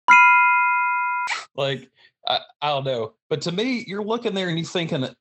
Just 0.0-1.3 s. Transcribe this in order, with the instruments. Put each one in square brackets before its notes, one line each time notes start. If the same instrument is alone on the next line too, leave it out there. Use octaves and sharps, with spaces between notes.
[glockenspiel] B5 F6 C7 D#7